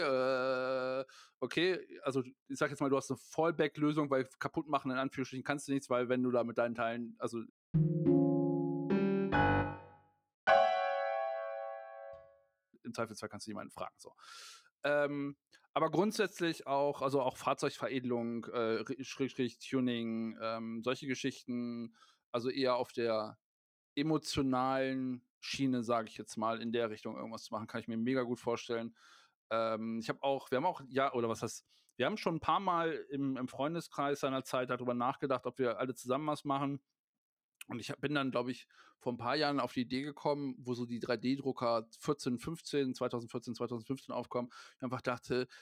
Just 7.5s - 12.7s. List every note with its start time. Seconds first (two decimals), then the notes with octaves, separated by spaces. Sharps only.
7.74 D#3 F3
8.06 C#4 F4
8.90 G3
9.32 G1 G#5 F#6
10.47 C#5 E5 F#5 G5 F#6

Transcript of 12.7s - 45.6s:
im Zweifelsfall kannst du jemanden fragen. So. Ähm, aber grundsätzlich auch, also auch Fahrzeugveredelung, äh, Schrägstrich Tuning, ähm, solche Geschichten, also eher auf der emotionalen Schiene, sage ich jetzt mal, in der Richtung irgendwas zu machen, kann ich mir mega gut vorstellen. Ähm, ich habe auch, wir haben auch, ja, oder was heißt, wir haben schon ein paar Mal im, im Freundeskreis seiner Zeit darüber nachgedacht, ob wir alle zusammen was machen. Und ich bin dann, glaube ich, vor ein paar Jahren auf die Idee gekommen, wo so die 3D-Drucker 14, 15, 2014, 2015 aufkommen. Ich einfach dachte,